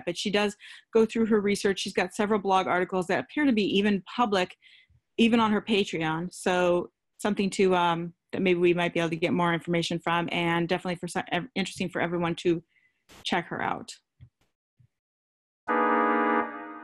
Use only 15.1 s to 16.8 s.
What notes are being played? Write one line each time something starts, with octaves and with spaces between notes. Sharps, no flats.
A#3 D4 D#4 G#4 B4